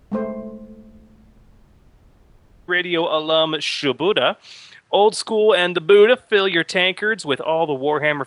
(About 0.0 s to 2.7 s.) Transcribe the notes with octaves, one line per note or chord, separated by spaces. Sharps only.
G#3 A3 C5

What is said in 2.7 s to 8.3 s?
Radio alum Shibuda. Old school and the Buddha fill your tankards with all the Warhammer